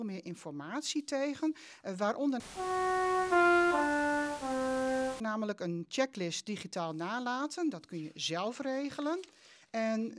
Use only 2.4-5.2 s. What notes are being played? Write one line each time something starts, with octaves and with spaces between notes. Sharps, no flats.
F#4
F4
D4
C4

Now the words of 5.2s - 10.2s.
namelijk een checklist digitaal nalaten, dat kun je zelf regelen. En